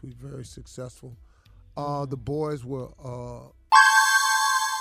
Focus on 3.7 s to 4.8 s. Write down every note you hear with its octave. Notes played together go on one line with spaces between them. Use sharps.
A5 C6 C#6 G6 G#6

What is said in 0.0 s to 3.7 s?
We were very successful. Uh, the boys were uh,